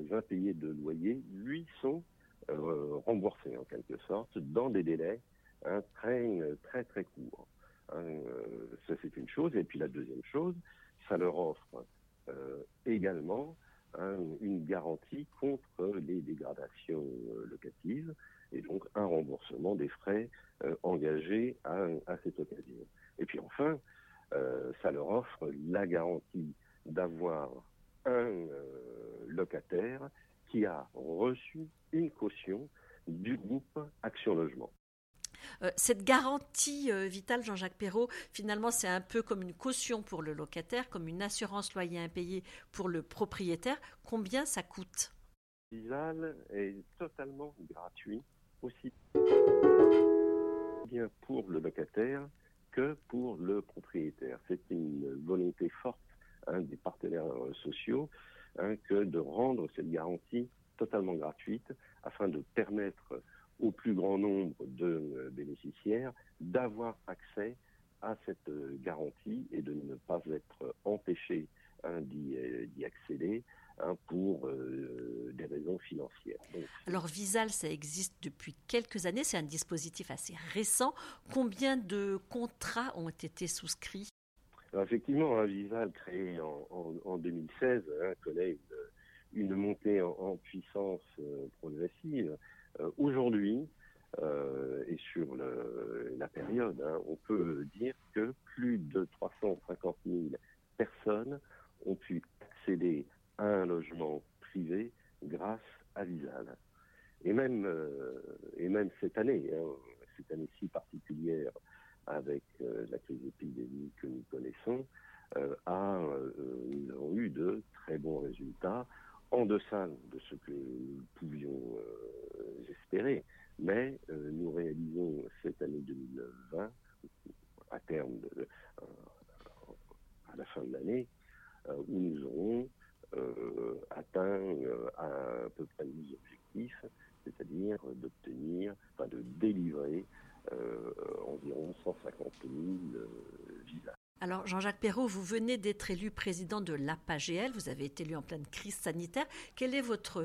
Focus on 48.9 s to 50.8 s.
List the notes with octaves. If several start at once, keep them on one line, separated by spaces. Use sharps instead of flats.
F#4 A4
G#4 B4
G#4 B4
F#4 A4
E4 G#4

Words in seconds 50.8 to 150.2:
bien pour le locataire que pour le propriétaire. C'est une volonté forte hein, des partenaires sociaux hein, que de rendre cette garantie totalement gratuite afin de permettre au plus grand nombre de bénéficiaires d'avoir accès à cette garantie et de ne pas être empêchés hein, d'y accéder hein, pour euh, des raisons financières. Donc, Alors Visal, ça existe depuis quelques années, c'est un dispositif assez récent. Combien de contrats ont été souscrits? Alors Effectivement, un Visal créé en, en, en 2016 hein, connaît une, une montée en, en puissance euh, progressive. Euh, Aujourd'hui, euh, et sur la période, hein, on peut dire que plus de 350 000 personnes ont pu accéder à un logement privé grâce à Visal. Et même, euh, et même cette année, hein, cette année-ci particulière avec la crise épidémique que nous connaissons, a, nous avons eu de très bons résultats en deçà de ce que nous pouvions euh, espérer, mais euh, nous réalisons cette année 2020, à terme, de, euh, à la fin de l'année, où nous aurons atteint à, peu près nos objectifs, c'est-à-dire d'obtenir, enfin de délivrer environ 150 000 visas. Alors, Jean-Jacques Perrault, vous venez d'être élu président de l'APAGL, vous avez été élu en pleine crise sanitaire. Quelle est votre